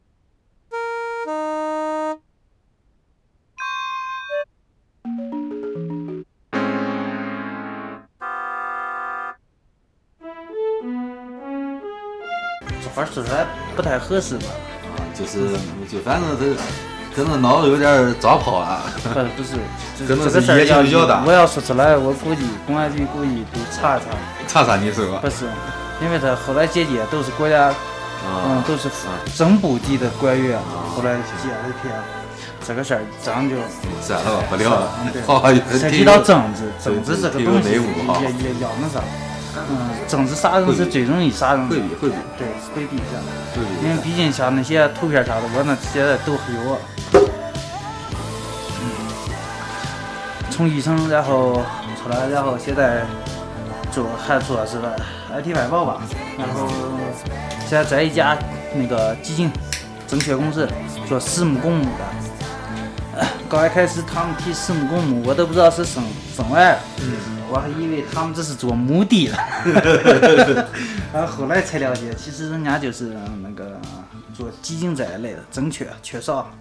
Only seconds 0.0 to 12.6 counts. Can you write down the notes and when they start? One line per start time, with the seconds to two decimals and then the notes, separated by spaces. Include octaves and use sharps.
0.72 A#4
1.26 D#4
3.58 C6 C#6 G6 D#7
4.30 D5
5.05 A#3
5.18 C#5
5.32 D4
5.51 G#4
5.63 G#4
5.75 E3
5.90 D4
6.08 F#4
6.53 A2 G#3 C4 C#4
8.21 B3 F4 G4 C5
10.21 E4
10.52 A4
10.84 B3
11.39 C#4
11.85 G#4
12.25 F5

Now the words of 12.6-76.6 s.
这话说出来不太合适吧？啊，就是就反正这可能脑子有点儿早跑了。不不是，这可能是这个事儿野心比较大我要说出来，我估计公安局估计得查一查。查查你是吧？不是，因为他后来借鉴都是国家，嗯，啊，都是正部级的官员，后来接了一篇，这个事儿咱就。算了吧，不聊了。对。好，有涉及到政治，政治这个东西也也要那啥，嗯，政治杀人是最容易杀人的。回，避回避对，回避一下，回避。因为毕竟像那些图片啥的，我那现在都有啊。嗯，从医生然后出来，然后现在做还做的是 IT 外包吧，然后现在在一家那个基金证券公司做私募公募的。刚一开始他们提私募公募，我都不知道是什什么玩意儿，我还以为他们这是做墓地的，然后后来才了解，其实人家就是那个做基金这一类的证券券商。